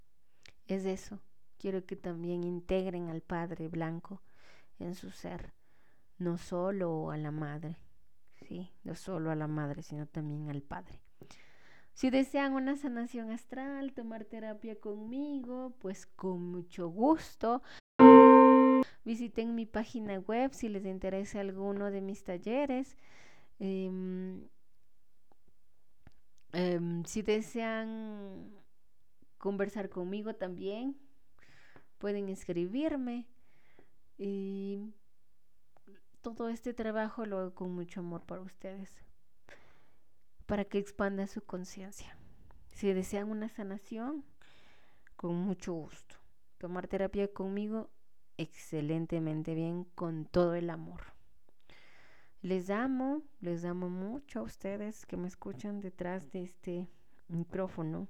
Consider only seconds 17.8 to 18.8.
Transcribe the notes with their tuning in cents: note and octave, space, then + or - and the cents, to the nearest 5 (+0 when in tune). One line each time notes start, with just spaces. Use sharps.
C4 +0 A#4 -40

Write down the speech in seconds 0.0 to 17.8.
es eso. Quiero que también integren al Padre Blanco en su ser, no solo a la Madre, no solo a la madre, sino también al padre. Si desean una sanación astral, tomar terapia conmigo, pues con mucho gusto.